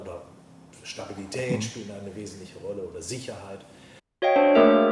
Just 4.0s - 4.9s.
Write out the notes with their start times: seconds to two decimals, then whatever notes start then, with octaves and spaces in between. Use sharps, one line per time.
4.22 F#4 C#5 D#5 F5 G5
4.36 D4 C5 C#5
4.55 A3 A#3 F#4 G#4 A#4 E5